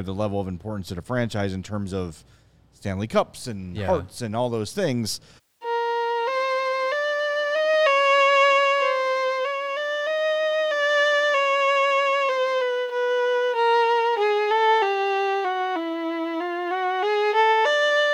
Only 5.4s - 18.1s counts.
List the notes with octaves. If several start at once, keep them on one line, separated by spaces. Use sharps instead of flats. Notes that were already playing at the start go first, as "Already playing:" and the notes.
A#4
C5
D5
D#5
C#5
C5
C#5
D5
D#5
D5
C#5
C5
B4
B4
A#4
G#4
A4
G4
F#4
E4
F4
F#4
G#4
A4
D5